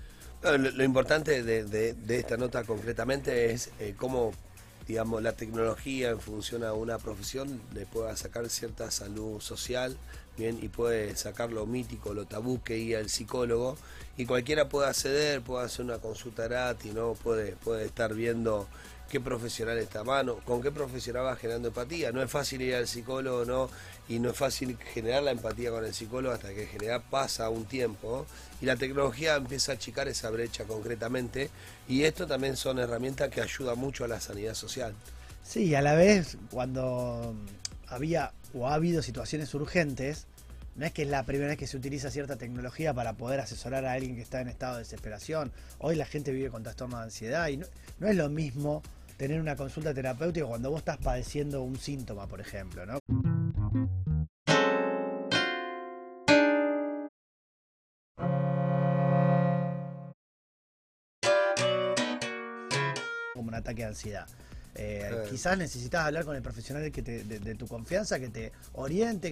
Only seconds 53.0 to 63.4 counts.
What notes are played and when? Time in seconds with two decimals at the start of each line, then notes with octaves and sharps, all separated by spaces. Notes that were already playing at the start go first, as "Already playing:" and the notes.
53.09 D2 G2 A#2 C4
53.24 G#2 C3 E3
53.54 E1 G#2
53.71 A2 C4
53.84 F#2
54.07 D#2 D#3
54.47 F#3 G#3 C4 C#4 F#4 A4
55.31 F4 F#4 C5
56.28 D4 D#4 G#4
58.18 C#3 F3
61.23 E4 F4 G4 D5
61.57 B2 F#3 D5
61.97 A3 B3 C#4 D#4
62.21 A#3 F#4
62.71 C#3 F3 E4
62.96 A#4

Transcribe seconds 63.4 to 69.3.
Como un ataque de ansiedad. Eh. Quizás necesitas hablar con el profesional que te- de, de tu confianza, que te oriente,